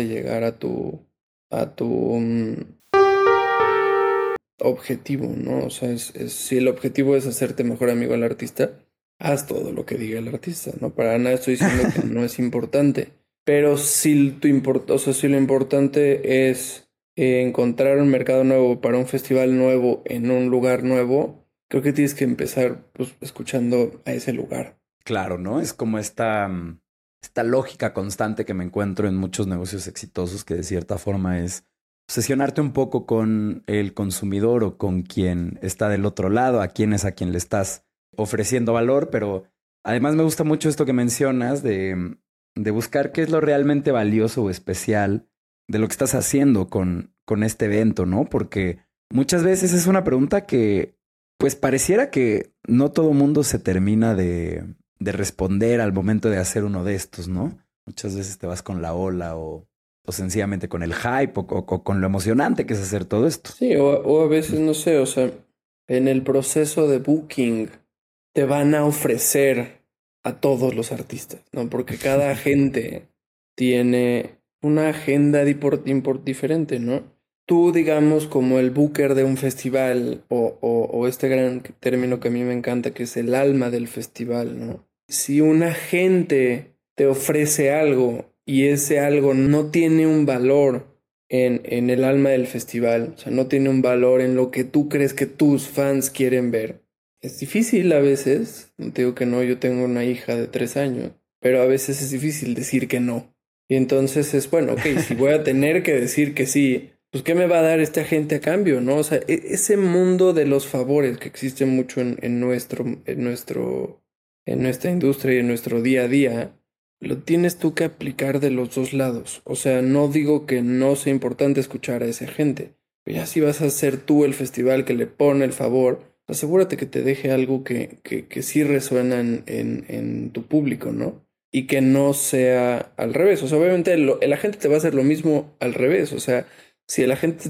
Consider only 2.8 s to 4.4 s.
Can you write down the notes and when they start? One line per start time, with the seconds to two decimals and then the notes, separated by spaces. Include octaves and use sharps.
2.94 G4
3.26 A#4
3.60 A4